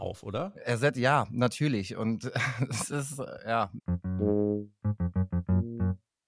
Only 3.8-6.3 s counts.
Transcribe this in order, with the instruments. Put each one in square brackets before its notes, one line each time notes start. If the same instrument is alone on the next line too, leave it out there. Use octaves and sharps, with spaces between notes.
[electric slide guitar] F2
F#2
[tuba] G#2
[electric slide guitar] G#2
F2
F#2
F2
[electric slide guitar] F#2 [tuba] A#2
[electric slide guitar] F#2